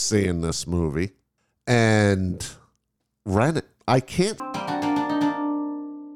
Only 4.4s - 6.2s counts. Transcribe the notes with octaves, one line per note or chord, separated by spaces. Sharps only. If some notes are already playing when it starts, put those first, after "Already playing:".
Already playing: C4 D4
G3 A#3
D4 F#4
A#3 D4
D4
D#4
A#3 D4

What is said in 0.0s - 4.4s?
seeing this movie. And rent it. I can't